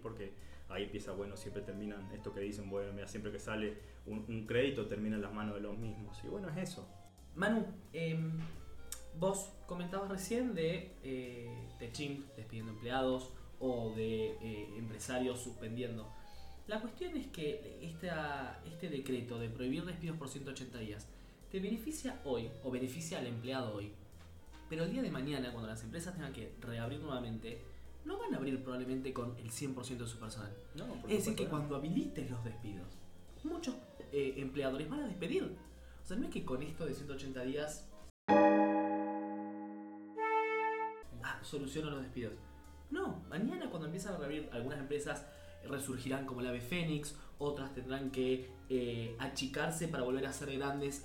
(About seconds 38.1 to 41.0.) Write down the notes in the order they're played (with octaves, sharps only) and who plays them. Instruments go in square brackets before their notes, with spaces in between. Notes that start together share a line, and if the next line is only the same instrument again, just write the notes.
[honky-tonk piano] G#2 G#5 A#6 [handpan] G#3 B4 D5
[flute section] A4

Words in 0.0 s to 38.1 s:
porque ahí empieza, bueno, siempre terminan esto que dicen, bueno, mira, siempre que sale un, crédito termina en las manos de los mismos. Y bueno, es eso. Manu, em, vos comentabas recién de eh, despidiendo empleados o de eh, empresarios suspendiendo. La cuestión es que esta, este decreto de prohibir despidos por 180 días te beneficia hoy o beneficia al empleado hoy. Pero el día de mañana, cuando las empresas tengan que reabrir nuevamente, no van a abrir probablemente con el 100% de su personal. No, por Es decir, que cuando habilites los despidos, muchos eh, empleadores van a despedir. O sea, no es que con esto de 180 días